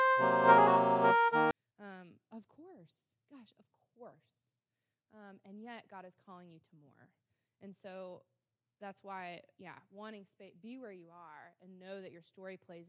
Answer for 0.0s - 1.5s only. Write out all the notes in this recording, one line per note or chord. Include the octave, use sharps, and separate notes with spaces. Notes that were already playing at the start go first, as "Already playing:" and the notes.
Already playing: C5
C3 F#3 A#3
A#4
G#4
F#4
A#4
D#3 A#3 A#4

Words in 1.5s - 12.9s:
Um, of course. Gosh, of course. Um, and yet, God is calling you to more. And so that's why, yeah, wanting space, be where you are and know that your story plays